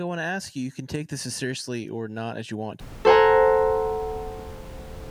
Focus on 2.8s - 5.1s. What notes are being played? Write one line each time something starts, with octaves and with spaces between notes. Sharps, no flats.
A4 C5 F#5 G#5 A#5